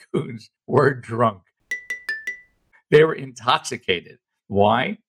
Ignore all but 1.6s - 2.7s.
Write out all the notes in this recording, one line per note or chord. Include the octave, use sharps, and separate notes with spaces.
B6
B6
A6
B6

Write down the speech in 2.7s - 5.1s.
They were intoxicated. Why?